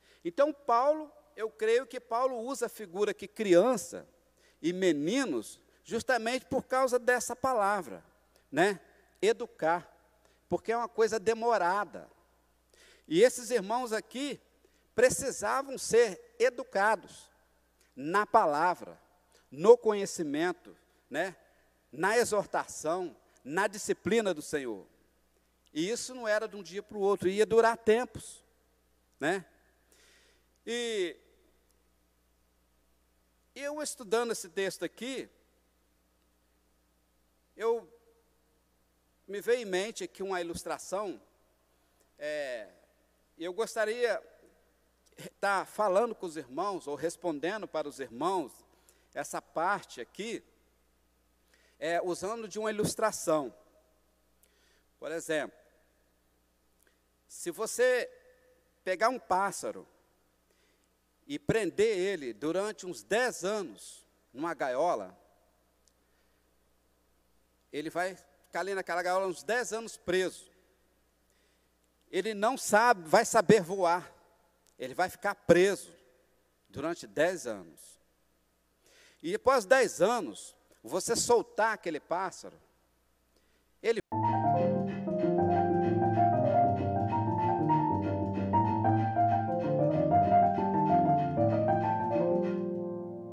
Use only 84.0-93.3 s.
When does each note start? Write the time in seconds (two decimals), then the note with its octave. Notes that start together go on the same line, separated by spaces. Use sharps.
84.12 A2 A5
84.23 A#5
84.28 A2 G5
84.44 D3 F5
84.54 C5
84.60 G3
84.76 G3
84.91 G3
85.07 F3 D#5
85.23 F3
85.38 G2 G5
85.48 F5
85.54 G3 G5
85.70 F3
85.86 A2
86.02 A2 G5
86.17 A2 F5
86.33 C3 D#5
86.43 D5
86.49 C3
86.54 F5
86.64 G2
86.80 G2
86.96 A2 G5
87.11 A2 A#5
87.27 F3 A5
87.38 A5
87.43 A#2
87.48 G5
87.59 D#3
87.69 A#5
87.74 D#3 A5
87.90 G2
88.06 G2
88.22 G2
88.37 G2
88.53 A2 A#5
88.64 A5
88.69 A2
88.84 A2 G5
89.00 A2
89.16 A2 F5
89.32 A2 G5
89.48 F3 C5
89.63 D3 C5
89.79 D#3 D5
89.89 D#5
89.95 F2 D5
90.11 G2 F5
90.21 D#5
90.27 G2 F5
90.42 G3 G5
90.58 G3 A5
90.74 D#3 A5
90.89 F2 F5
91.05 D3 F5
91.20 F2
91.37 A2 D5
91.52 A2 D#5
91.68 F3 G5
91.83 F3 A5
92.00 A#2 A5
92.11 D5
92.15 F3 C5
92.31 G3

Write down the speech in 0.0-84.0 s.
Então Paulo, eu creio que Paulo usa a figura que criança e meninos justamente por causa dessa palavra, né? Educar, porque é uma coisa demorada. E esses irmãos aqui precisavam ser educados na palavra, no conhecimento, né? Na exortação, na disciplina do Senhor. E isso não era de um dia para o outro, ia durar tempos, né? E eu estudando esse texto aqui, eu me veio em mente aqui uma ilustração. É, eu gostaria, está falando com os irmãos, ou respondendo para os irmãos, essa parte aqui, é, usando de uma ilustração. Por exemplo, se você pegar um pássaro e prender ele durante uns 10 anos numa gaiola, ele vai ficar ali naquela gaiola uns 10 anos preso. Ele não sabe, vai saber voar. Ele vai ficar preso durante 10 anos. E após 10 anos, você soltar aquele pássaro, ele